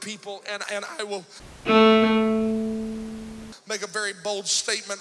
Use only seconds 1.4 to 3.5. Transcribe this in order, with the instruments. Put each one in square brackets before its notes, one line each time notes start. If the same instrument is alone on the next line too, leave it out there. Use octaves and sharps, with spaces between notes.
[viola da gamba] A3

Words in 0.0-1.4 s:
people, and, and I will